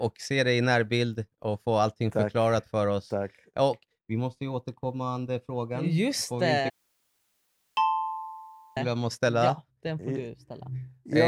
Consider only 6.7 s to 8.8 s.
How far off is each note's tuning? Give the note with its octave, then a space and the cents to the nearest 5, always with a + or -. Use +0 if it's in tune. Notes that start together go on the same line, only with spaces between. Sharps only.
A5 +0 C6 +0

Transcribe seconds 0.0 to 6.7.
och se dig i närbild och få allting Tack. förklarat för oss. Tack. Och vi måste ju återkommande frågan. Just får vi inte